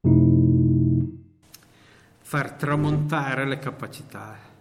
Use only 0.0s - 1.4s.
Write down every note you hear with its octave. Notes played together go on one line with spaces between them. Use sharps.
F#2 C3 F3 A3 D#4 E4